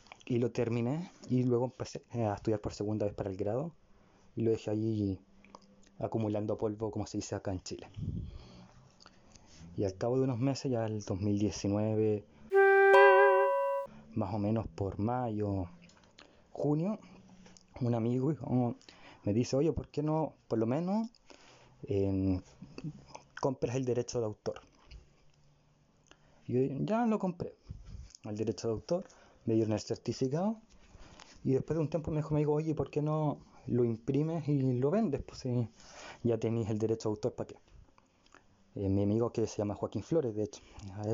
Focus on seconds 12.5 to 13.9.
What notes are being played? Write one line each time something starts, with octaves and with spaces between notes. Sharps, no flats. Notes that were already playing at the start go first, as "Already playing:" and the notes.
G4
C#5 B5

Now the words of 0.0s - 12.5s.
y, lo terminé y luego empecé a estudiar por segunda vez para el grado y lo dejé ahí acumulando polvo, como se dice acá en Chile. Y al cabo de unos meses, ya el 2019,